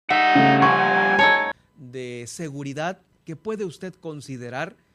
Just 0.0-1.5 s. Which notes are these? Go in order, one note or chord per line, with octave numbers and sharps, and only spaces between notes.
G3 D#4 E5 F#5
C#3 A3
F3 G#5 C#6
A3 D#4 C#5 A5